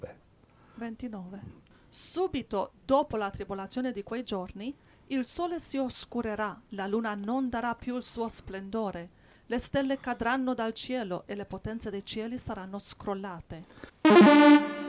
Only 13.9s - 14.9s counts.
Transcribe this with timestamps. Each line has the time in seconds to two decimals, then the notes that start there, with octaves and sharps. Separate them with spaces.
14.05 D#4
14.10 G#3
14.16 F4
14.21 G#3
14.26 D4